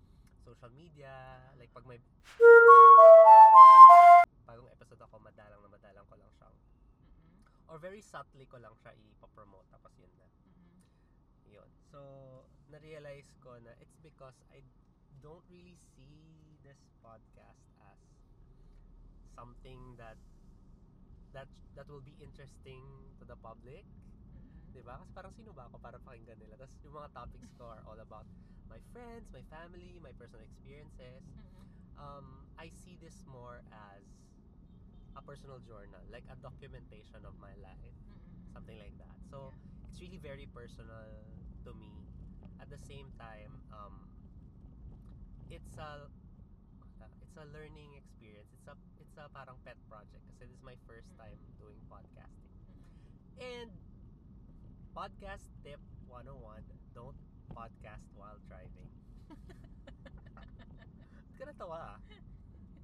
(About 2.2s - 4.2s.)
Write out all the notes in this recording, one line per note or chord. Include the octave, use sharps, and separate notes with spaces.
A#4
C#6
E5
A5
C6
F5